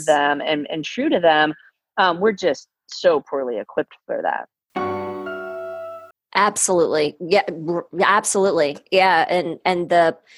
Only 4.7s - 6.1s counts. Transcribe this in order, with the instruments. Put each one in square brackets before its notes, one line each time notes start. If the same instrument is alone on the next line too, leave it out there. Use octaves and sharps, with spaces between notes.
[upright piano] G2 C#6 [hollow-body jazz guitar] F#4
[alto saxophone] E5 [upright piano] F6